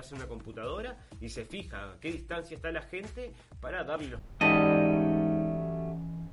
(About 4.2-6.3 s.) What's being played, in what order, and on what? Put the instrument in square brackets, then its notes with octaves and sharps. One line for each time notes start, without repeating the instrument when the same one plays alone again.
[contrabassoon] G#2 [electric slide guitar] E3 C#4 A5 [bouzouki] F#3 G3 A3 [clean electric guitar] D#5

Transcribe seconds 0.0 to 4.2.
hace una computadora y se fija a qué distancia está la gente para darle los